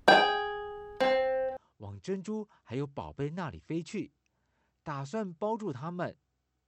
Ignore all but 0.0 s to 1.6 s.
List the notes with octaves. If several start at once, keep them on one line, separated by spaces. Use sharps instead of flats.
G#4 G5
C4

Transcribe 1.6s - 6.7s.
往珍珠还有宝贝那里飞去，打算包住他们。